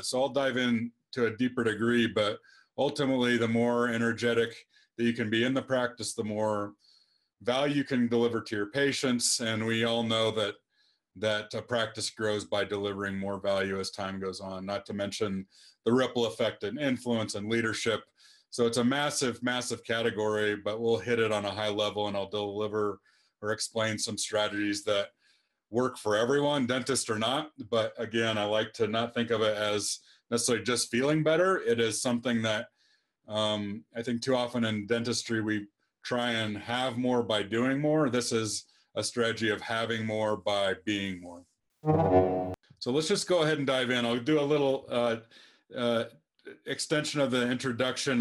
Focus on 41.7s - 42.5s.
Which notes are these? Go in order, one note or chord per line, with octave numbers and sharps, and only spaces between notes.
D#3
G2
E3
G2
F#2